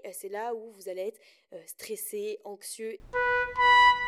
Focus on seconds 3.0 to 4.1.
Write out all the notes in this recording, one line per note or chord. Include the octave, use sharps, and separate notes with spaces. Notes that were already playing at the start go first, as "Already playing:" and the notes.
B4
B5